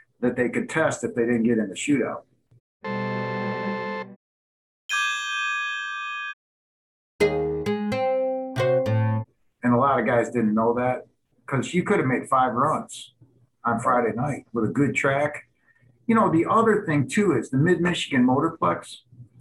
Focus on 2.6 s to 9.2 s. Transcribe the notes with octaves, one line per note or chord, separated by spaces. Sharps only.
B2 G3 A4 C5
D6 G6 G#6 D#7 G7
D#2 G#4 D#5
G#3
C4
C3 F#4 C5
A2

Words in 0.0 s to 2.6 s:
that they could test if they didn't get in the shootout.